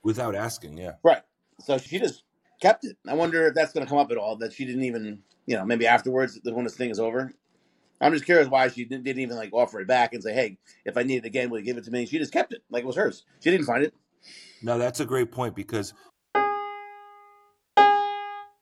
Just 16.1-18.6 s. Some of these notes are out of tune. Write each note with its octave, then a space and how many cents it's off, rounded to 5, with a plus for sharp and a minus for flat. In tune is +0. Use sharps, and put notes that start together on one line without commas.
G#4 -25
G#4 -30